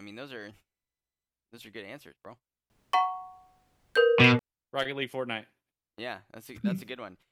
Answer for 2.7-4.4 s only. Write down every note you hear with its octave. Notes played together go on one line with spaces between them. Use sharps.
F#5 A#5 C#6
A#4 B4 G6
B2 D6 C7